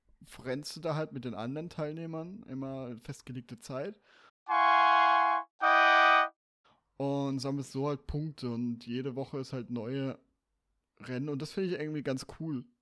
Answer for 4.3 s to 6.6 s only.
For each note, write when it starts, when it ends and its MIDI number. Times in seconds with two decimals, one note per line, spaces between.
4.49 5.39 64
4.49 5.39 77
4.49 5.39 78
4.49 5.39 80
4.49 5.39 84
4.49 5.39 85
5.62 6.23 64
5.62 6.23 75
5.62 6.23 78
5.62 6.23 79
5.62 6.23 86
5.62 6.23 87